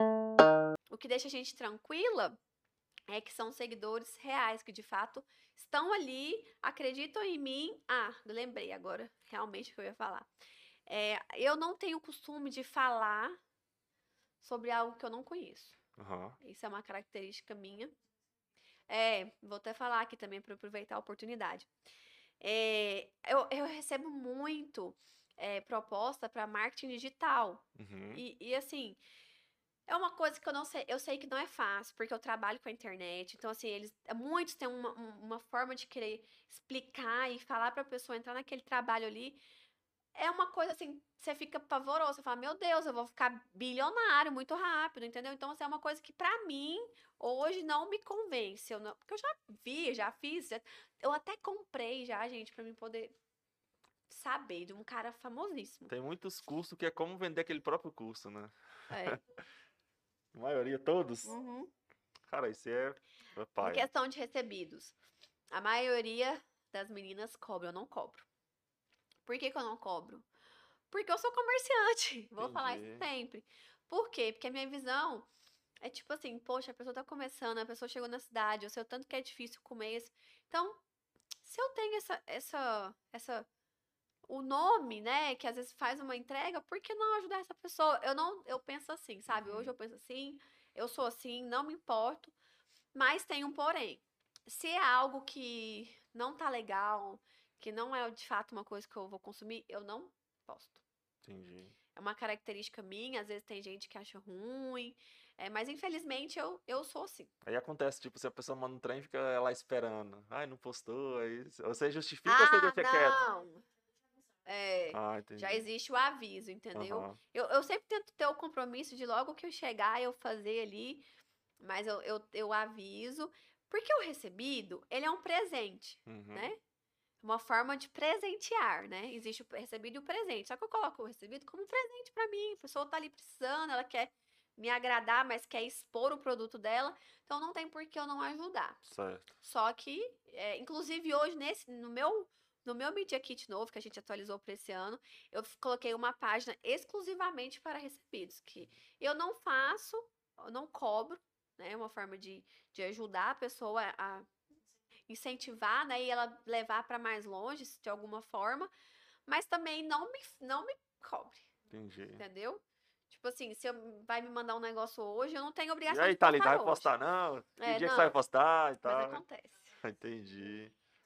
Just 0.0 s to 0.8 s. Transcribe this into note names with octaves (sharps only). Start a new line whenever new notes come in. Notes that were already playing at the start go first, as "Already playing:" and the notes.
Already playing: A3
D#3 D#4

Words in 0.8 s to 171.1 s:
o que deixa a gente tranquila é que são seguidores reais que de fato estão ali, acreditam em mim. Ah, lembrei agora realmente o que eu ia falar. É, eu não tenho costume de falar sobre algo que eu não conheço. Aham. Isso é uma característica minha. É, vou até falar aqui também para aproveitar a oportunidade. É, eu, eu recebo muito é, proposta para marketing digital. Uhum. E, e, assim, é uma coisa que eu não sei, eu sei que não é fácil, porque eu trabalho com a internet. Então, assim, eles, muitos têm uma, um- uma forma de querer explicar e falar para a pessoa entrar naquele trabalho ali. É uma coisa assim, você fica pavoroso, você fala, meu Deus, eu vou ficar bilionário muito rápido, entendeu? Então, assim, é uma coisa que pra mim hoje não me convence, eu não- porque eu já vi, já fiz, já- eu até comprei já, gente, pra mim poder saber de um cara famosíssimo. Tem muitos cursos que é como vender aquele próprio curso, né? É. A maioria, todos. Uhum. Cara, isso é. é Em questão de recebidos, a maioria das meninas cobra, eu não cobro. Por que, que eu não cobro? Porque eu sou comerciante. Vou falar isso Entendi. sempre. Por quê? Porque a minha visão é tipo assim, poxa, a pessoa tá começando, a pessoa chegou na cidade, eu sei o tanto que é difícil comer isso. Então, se eu tenho essa, essa, essa, o nome, né, que às vezes faz uma entrega, por que não ajudar essa pessoa? Eu não, eu penso assim, sabe? Uhum. Hoje eu penso assim, eu sou assim, não me importo, mas tem um porém. Se é algo que não tá legal, que não é de fato uma coisa que eu vou consumir, eu não posto. Entendi. é uma característica minha, às vezes tem gente que acha ruim, é, mas infelizmente eu, eu sou assim. Aí acontece, tipo, se a pessoa manda um trem, fica lá esperando. Ai, não postou, aí você justifica ou você Ah, deixa quieto? não! É, Ah, já existe o aviso, entendeu? Aham. Eu, eu sempre tento ter o compromisso de logo que eu chegar, eu fazer ali, mas eu, eu, eu aviso, porque o recebido, ele é um presente, Uhum. né? Uma forma de presentear, né? Existe o recebido e o presente. Só que eu coloco o recebido como um presente pra mim. A pessoa tá ali precisando, ela quer me agradar, mas quer expor o produto dela, então não tem por que eu não ajudar. Certo. Só que, é, inclusive hoje, nesse, no meu, no meu Media Kit novo, que a gente atualizou para esse ano, eu coloquei uma página exclusivamente para recebidos, que eu não faço, eu não cobro, né? É uma forma de, de ajudar a pessoa a incentivar, né? E ela levar para mais longe, de alguma forma, mas também não me, não me cobre, Entendi. entendeu? Tipo assim, se eu, vai me mandar um negócio hoje, eu não tenho E obrigação aí, de Thalita, vai postar não? Que É, dia que não. você vai postar e Mas tal? acontece, Entendi.